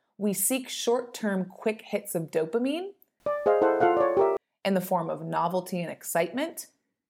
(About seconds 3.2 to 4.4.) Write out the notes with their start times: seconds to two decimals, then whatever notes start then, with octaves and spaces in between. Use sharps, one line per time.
3.26 D5
3.46 G#4 C5 D#5 F5
3.62 E4 A4 C5 F#5
3.80 F4 A4 F5 F#5
3.97 C#5 D5
4.17 G4 A#4 E5